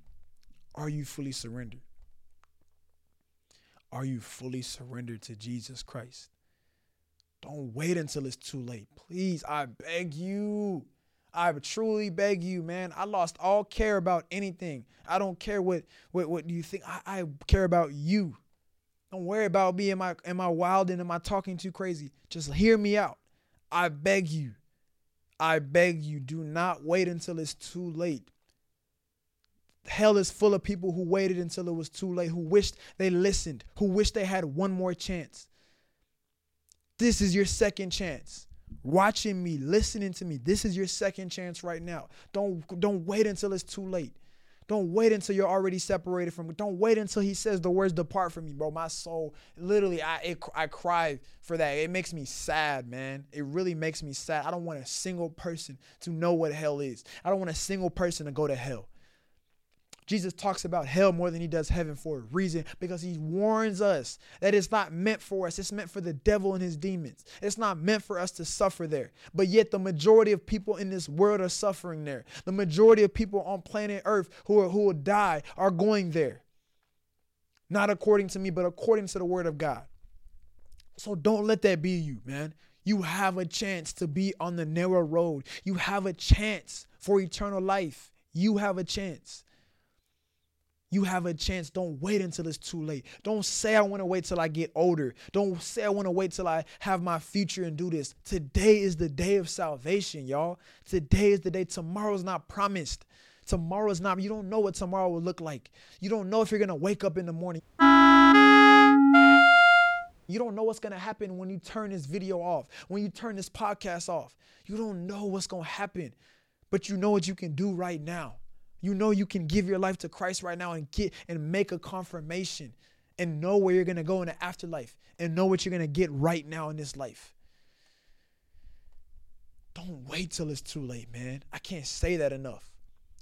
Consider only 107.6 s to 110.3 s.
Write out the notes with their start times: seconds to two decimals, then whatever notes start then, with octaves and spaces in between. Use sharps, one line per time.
107.81 C#4 E4
108.33 G#4
109.14 F5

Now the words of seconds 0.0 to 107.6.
Are you fully surrendered? Are you fully surrendered to Jesus Christ? Don't wait until it's too late. Please, I beg you. I truly beg you, man. I lost all care about anything. I don't care what what, what you think. I, I care about you. Don't worry about me. Am I am I wild and am I talking too crazy? Just hear me out. I beg you. I beg you, do not wait until it's too late. Hell is full of people who waited until it was too late, who wished they listened, who wished they had one more chance. This is your second chance. Watching me, listening to me. This is your second chance right now. Don't don't wait until it's too late. Don't wait until you're already separated from. Don't wait until he says the words "depart from me," bro. My soul, literally, I it, I cry for that. It makes me sad, man. It really makes me sad. I don't want a single person to know what hell is. I don't want a single person to go to hell. Jesus talks about hell more than he does heaven for a reason because he warns us that it's not meant for us. It's meant for the devil and his demons. It's not meant for us to suffer there. But yet, the majority of people in this world are suffering there. The majority of people on planet Earth who, are, who will die are going there. Not according to me, but according to the word of God. So don't let that be you, man. You have a chance to be on the narrow road. You have a chance for eternal life. You have a chance. You have a chance. Don't wait until it's too late. Don't say I want to wait till I get older. Don't say I want to wait till I have my future and do this. Today is the day of salvation, y'all. Today is the day. Tomorrow's not promised. Tomorrow's not, you don't know what tomorrow will look like. You don't know if you're gonna wake up in the morning.